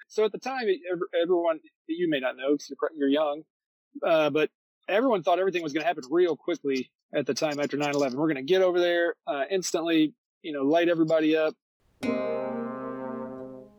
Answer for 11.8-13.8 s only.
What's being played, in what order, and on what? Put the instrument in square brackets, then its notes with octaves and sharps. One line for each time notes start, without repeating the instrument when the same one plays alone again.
[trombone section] C3 [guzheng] G#3 [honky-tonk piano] A#3 C4